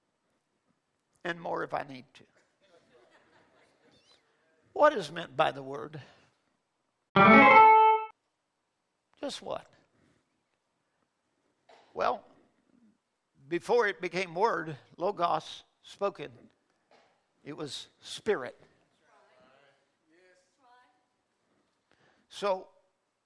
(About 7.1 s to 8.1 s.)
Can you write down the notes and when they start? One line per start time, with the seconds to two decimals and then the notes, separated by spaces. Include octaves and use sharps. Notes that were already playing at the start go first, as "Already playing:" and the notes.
7.16 G3
7.25 A3
7.33 C#4
7.42 C5
7.51 A4